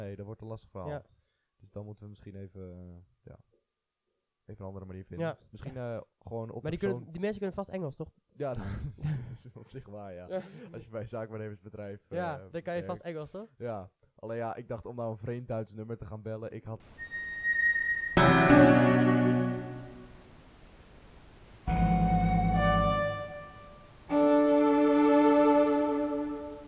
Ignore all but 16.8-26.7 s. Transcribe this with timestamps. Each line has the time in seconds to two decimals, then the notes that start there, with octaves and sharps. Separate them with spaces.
16.99 A#6
18.17 C3 E3 F#3 F#4
18.49 B2 C#4 D4
21.67 G#1 E3 F3 F#5
22.55 D5
24.09 D4 A4